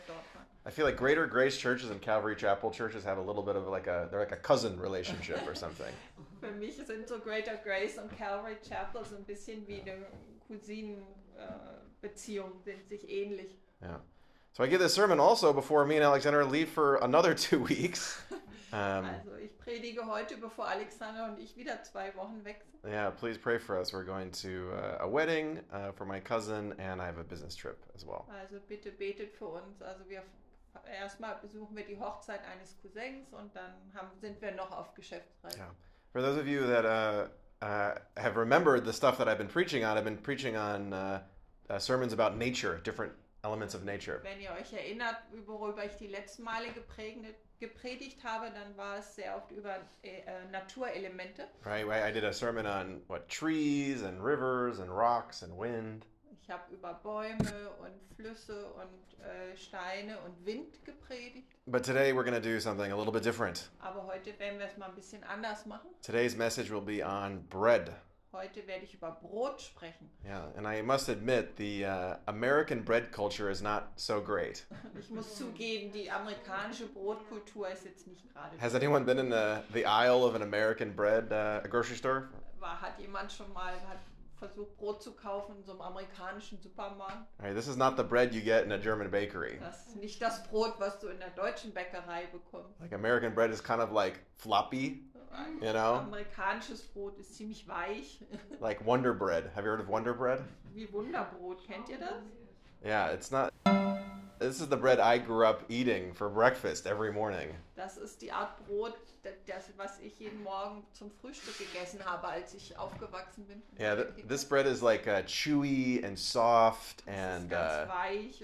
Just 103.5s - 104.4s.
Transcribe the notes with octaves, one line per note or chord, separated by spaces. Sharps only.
G3 F5 E6